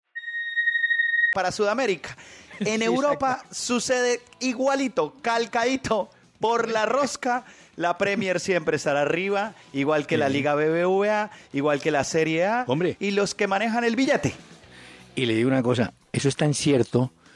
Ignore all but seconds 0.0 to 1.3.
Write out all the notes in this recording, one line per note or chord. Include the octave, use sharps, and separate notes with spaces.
A#6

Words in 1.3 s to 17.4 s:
para Sudamérica. En Europa sucede igualito, calcadito, por la rosca. La Premier siempre estará arriba, igual que la Liga BBVA, igual que la Serie A. Hombre. Y los que manejan el billete. Y le digo una cosa, eso es tan cierto